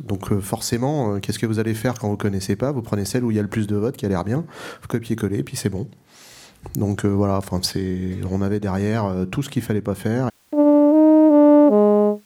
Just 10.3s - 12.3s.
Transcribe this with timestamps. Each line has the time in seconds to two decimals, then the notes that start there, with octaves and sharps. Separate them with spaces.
10.53 D4
10.92 D#4
11.30 D4
11.70 G#3